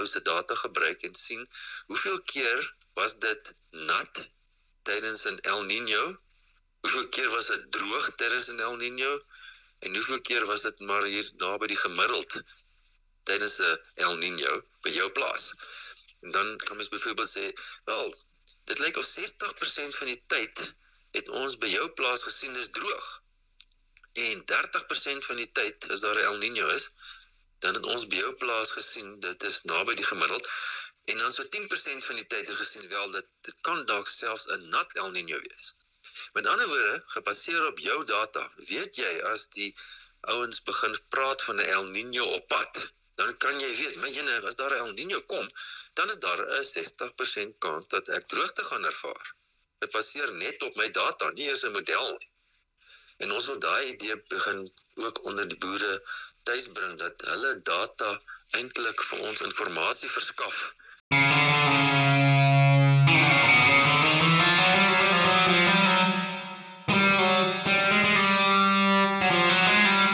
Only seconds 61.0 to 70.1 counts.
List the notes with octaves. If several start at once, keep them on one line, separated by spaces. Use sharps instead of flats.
C#3
D3
D3
C#3
E3
D#3
D3
C#3
A#2
B2
C#3
D3
D#3
E3
F3
F#3
G3
F#3
G3
F3
F#3
F3
G3
F#3
G#3
G3
F#3
G3
G#3
G#3
G3
F#3
F3
F#3
G#3
G3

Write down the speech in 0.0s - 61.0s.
se data gebruik en sien hoeveel keer was dit nat tydens 'n El Niño? Hoeveel keer was dit droog tydens 'n El Niño? En hoeveel keer was dit maar hier naby die gemiddeld tydens 'n El Niño by jou plaas? En dan kan mens byvoorbeeld sê, wel, dit lyk of 60% van die tyd het ons by jou plaas gesien is droog. En 30% van die tyd as daar 'n El Niño is, dan het ons by jou plaas gesien dit is naby die gemiddeld. En dan so 10% van die tyd is gesien wel dat dit kan dalk selfs 'n nat El Niño wees. Met ander woorde, gebaseer op jou data, weet jy as die ouens begin praat van 'n El Niño op pad, dan kan jy weet, maar jene, as daar 'n El Niño kom, dan is daar 'n 60% kans dat ek droogte gaan ervaar. Dit baseer net op my data, nie eers 'n model nie. En ons wil daai idee begin ook onder die boere tuisbring dat hulle data eintlik vir ons inligting verskaf